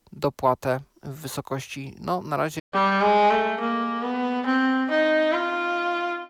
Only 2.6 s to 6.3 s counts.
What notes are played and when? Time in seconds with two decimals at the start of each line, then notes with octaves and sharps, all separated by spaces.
2.73 G3
3.01 G#3
3.30 A3
3.60 A#3
4.02 B3
4.46 C4
4.90 D#4
5.33 F4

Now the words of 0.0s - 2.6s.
dopłatę w wysokości, no na razie